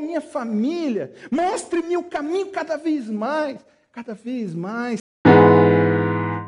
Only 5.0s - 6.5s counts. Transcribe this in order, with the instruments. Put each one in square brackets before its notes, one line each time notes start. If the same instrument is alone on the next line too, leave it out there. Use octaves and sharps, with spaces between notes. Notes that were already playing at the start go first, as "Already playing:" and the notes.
[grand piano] G#2 E3 G#3 B3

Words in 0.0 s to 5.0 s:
a minha família, mostre-me o caminho cada vez mais cada vez mais,